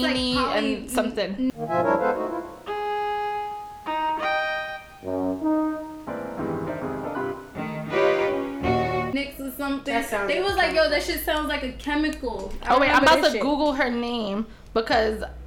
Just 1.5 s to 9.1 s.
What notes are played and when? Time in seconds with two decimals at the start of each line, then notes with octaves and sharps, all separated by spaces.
1.55 D#3 A#3
1.69 G#2 B2 F3 F4 E5 G#5
1.83 D2 G3 D4 E4 A#4 C#5
2.00 G#3 B3 A4 B4 C5 F5
2.14 A3 D#4 F#4
2.27 E4 F4
2.66 G#4
3.86 D#4
4.20 D#5 G5
5.04 F#2
5.43 D#4
6.07 A1 G#2 A#3 C4 B4 D5
6.37 E2 G2 C3 D#3 E3 G#3
6.66 D4 D#4 A#4 C5 D5 E5
6.81 G#1 F2 G#2 C3 G#4
7.03 D4 A4 A#4 D#5 F5
7.15 G2 C3 F4 G4 B5 F#6
7.53 D#3 A3
7.90 D#4 F4 G4 B4 C#5
8.32 C#4
8.63 D#2 A#2 F#4